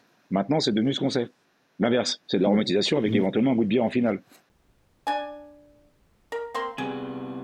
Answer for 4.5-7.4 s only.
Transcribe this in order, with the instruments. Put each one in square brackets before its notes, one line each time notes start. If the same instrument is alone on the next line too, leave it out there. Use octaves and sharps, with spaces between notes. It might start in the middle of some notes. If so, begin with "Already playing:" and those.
[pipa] D4 G#5
A#4
A#3 C4 C6
[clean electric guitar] C3 G3 B3 [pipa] G#4